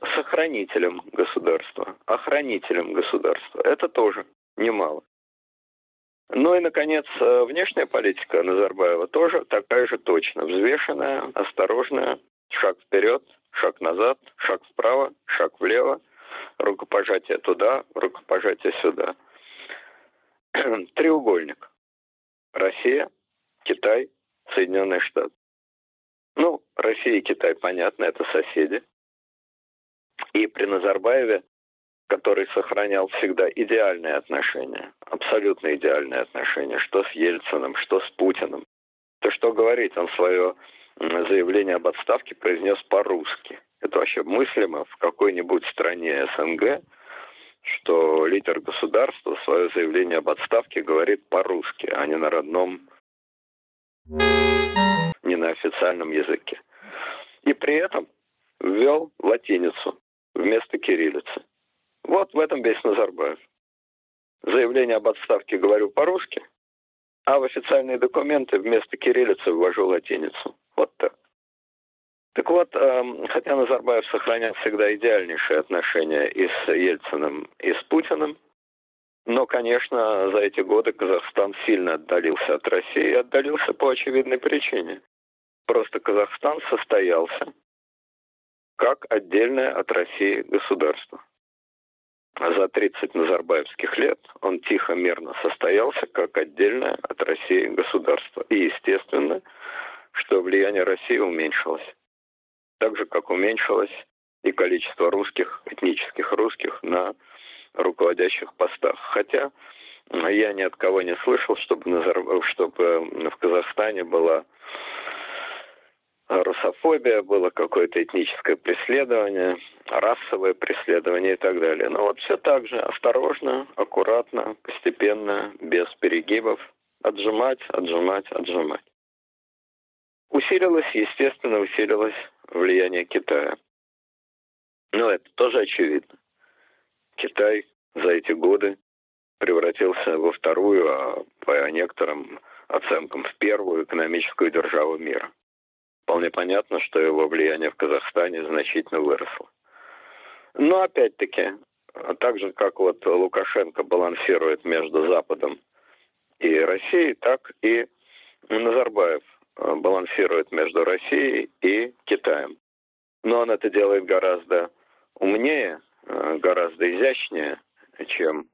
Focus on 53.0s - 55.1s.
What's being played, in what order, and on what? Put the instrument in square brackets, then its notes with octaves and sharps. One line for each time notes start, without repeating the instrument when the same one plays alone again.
[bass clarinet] D#2
[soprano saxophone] G#4
[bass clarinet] G3 [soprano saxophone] A#5
[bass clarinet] E3